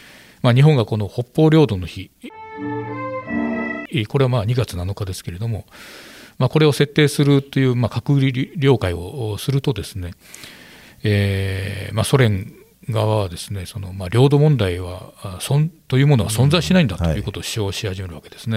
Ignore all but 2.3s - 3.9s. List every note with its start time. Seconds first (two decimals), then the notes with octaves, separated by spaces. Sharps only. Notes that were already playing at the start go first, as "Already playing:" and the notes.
Already playing: A4
2.56 A#2 G3 D4
2.91 C5
3.26 D2 D3 G3 A#3 D4 E5